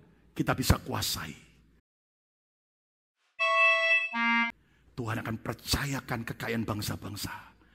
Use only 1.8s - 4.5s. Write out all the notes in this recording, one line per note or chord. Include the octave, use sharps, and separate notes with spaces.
E5 C#6 E7
A#3 A#5